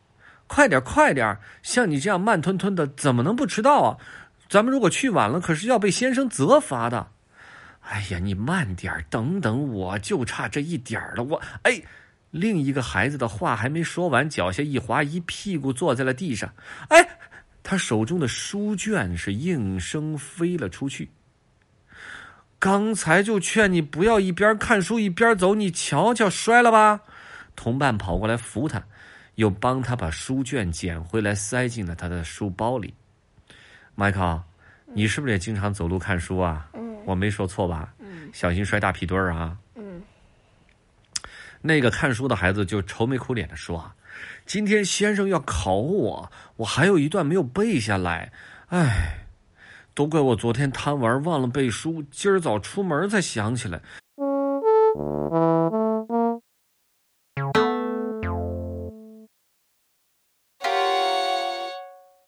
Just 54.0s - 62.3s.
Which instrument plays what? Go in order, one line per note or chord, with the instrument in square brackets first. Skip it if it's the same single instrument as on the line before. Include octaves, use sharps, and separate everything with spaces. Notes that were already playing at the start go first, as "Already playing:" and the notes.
[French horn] C#4
A4
D2
E3
A3
A#3
[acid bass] C#3
[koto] A3 [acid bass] B3
[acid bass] F2
[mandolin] F4 G4 A#4 [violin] C#5 F#5